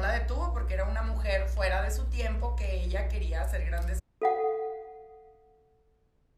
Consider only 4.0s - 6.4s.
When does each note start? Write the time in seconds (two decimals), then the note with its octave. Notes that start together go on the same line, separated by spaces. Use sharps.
4.22 A4 F5 F#5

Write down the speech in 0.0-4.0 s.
la detuvo porque era una mujer fuera de su tiempo que ella quería hacer grandes